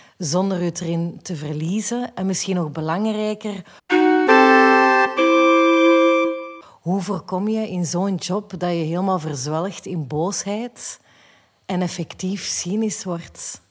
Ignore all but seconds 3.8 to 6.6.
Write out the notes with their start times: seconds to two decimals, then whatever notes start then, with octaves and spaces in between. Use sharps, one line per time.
3.90 D#4 F#4
4.28 C4 G4 A4 C5 A5
5.17 E4 C5 D6